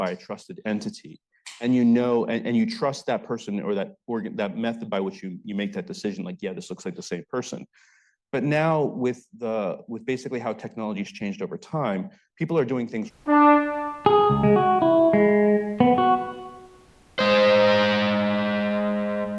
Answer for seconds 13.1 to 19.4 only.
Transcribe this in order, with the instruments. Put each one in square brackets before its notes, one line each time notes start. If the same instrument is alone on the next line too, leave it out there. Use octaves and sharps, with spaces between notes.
[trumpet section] D4
[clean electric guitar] G#4
C#2
G#3
F#4
E4
G#3
B3
F#4
[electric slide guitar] G#3 C5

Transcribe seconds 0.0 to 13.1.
by a trusted entity and you know and, and you trust that person or that organ that method by which you you make that decision like yeah this looks like the same person. But now with the with basically how technology's changed over time people are doing things